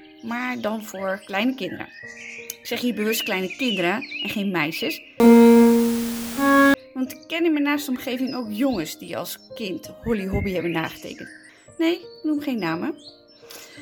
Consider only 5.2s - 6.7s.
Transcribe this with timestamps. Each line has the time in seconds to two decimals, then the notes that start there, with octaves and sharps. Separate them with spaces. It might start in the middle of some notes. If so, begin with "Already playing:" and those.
Already playing: A#3
6.38 C#4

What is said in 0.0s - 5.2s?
Maar dan voor kleine kinderen. Ik zeg hier bewust kleine kinderen en geen meisjes.